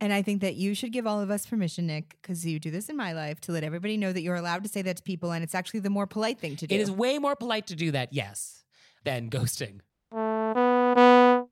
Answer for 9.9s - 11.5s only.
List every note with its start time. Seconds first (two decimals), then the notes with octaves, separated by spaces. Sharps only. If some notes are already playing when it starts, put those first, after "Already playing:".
10.14 A3
10.55 B3
10.95 B3